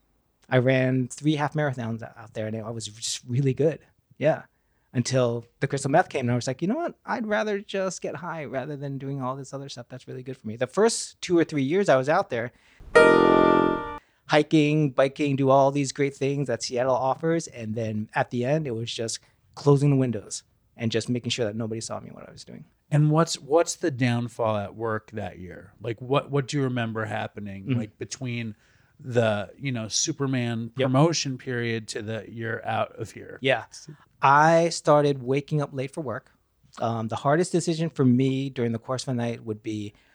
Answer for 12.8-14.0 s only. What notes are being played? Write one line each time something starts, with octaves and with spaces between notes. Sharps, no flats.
F1 D4 A#4 D#5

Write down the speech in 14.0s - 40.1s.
hiking, biking, do all these great things that Seattle offers, and then at the end, it was just closing the windows and just making sure that nobody saw me what I was doing. And what's what's the downfall at work that year? Like what what do you remember happening Mhm. like between the, you know, Superman promotion period to the you're out of here? Yeah. I started waking up late for work. Um, the hardest decision for me during the course of the night would be